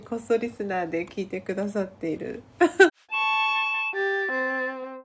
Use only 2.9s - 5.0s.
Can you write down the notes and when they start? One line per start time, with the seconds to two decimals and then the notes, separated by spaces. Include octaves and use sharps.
3.12 A5 C#6 E7
3.95 G4 A6
4.32 C4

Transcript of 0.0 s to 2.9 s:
こっそリスナーで聞いてくださっている